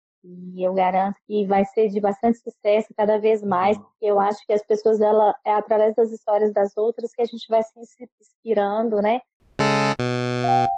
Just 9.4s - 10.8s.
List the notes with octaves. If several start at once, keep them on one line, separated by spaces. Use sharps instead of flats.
C#3 G#3 A4
B2
F5 G5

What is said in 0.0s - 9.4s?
E eu garanto que vai ser de bastante sucesso cada vez mais, porque eu acho que as pessoas, ela, é através das histórias das outras que a gente vai se inspirando, né?